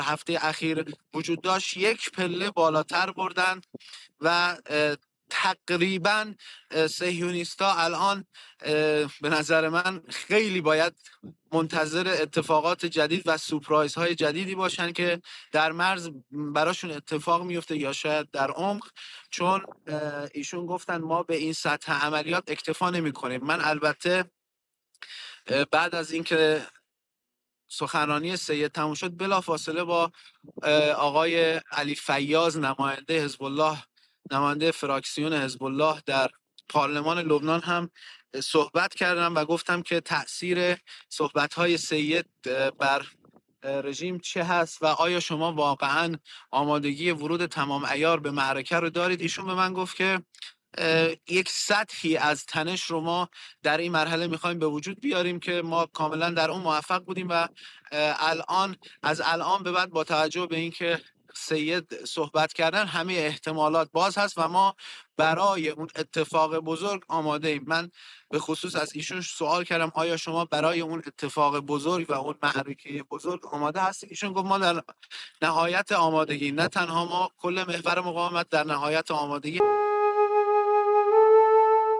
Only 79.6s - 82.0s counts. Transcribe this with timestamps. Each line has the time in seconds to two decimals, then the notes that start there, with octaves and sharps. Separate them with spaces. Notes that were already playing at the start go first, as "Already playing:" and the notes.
Already playing: G#4
81.12 A4